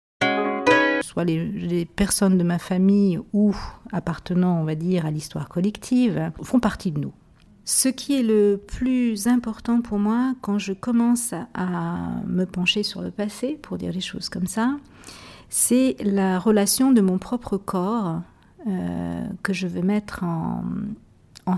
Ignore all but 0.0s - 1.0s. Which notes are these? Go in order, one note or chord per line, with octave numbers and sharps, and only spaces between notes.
G#3 C#4 F#4
G#4
C#4 F#4
C#4 D#4 G#4 B4